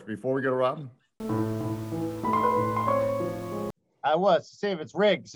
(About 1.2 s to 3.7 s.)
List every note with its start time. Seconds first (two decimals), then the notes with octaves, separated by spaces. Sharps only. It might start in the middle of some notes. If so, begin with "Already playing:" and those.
Already playing: A3
1.29 A2
1.61 A2
1.92 E3
2.23 A3 B5
2.33 C6
2.43 B4 B5
2.56 A2
2.76 C6
2.87 C4 C#5 C#6
3.20 F3
3.52 G#3